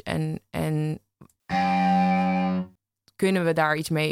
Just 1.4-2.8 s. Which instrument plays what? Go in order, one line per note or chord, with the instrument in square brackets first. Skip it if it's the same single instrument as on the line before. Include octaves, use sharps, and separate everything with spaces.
[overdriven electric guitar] F#2 [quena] G5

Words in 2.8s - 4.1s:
kunnen we daar iets mee?